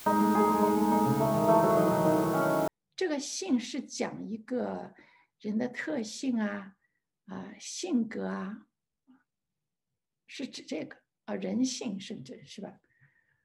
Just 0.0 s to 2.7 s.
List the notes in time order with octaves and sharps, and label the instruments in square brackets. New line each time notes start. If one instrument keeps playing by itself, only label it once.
[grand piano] G#3 [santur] D#4
[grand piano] A3
[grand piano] G#3 [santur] G#4
[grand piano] G#3
[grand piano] G#3 [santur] D#4
[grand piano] A3
[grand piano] A3 [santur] D#4
[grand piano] C#3
[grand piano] G#3 [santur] A3
[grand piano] D#3
[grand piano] E3 [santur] A3
[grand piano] F#3
[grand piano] E3 [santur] D#5
[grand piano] D#3
[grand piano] D#3 [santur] D#5
[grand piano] E3
[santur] C#4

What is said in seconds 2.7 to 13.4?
这个性是讲一个人的特性啊，啊，性格啊，是指这个啊，人性，甚至是吧？